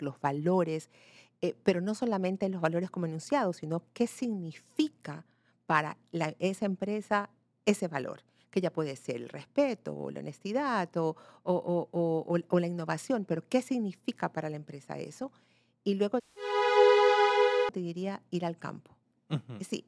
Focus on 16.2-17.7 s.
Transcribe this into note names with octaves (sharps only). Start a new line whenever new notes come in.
G#4 B4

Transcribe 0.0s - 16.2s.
los valores, pero no solamente los valores como enunciados, sino qué significa para esa empresa ese valor, que ya puede ser el respeto o la honestidad o, o, la innovación, pero ¿qué significa para la empresa eso? Y luego